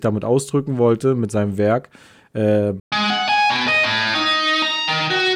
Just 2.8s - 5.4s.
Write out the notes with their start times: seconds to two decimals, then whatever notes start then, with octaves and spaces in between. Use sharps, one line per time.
2.92 G#3
3.10 F#5
3.29 G#5
3.49 B2
3.68 D#5
3.83 A2
4.14 D#4
4.62 A#5
4.88 D#3
5.10 F#4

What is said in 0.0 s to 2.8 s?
damit ausdrücken wollte, mit seinem Werk, äh,